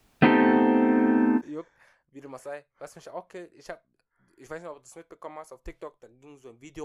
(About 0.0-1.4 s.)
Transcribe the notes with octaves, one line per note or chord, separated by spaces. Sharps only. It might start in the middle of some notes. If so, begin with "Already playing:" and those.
A3 B3 C4 D#4 G4 A4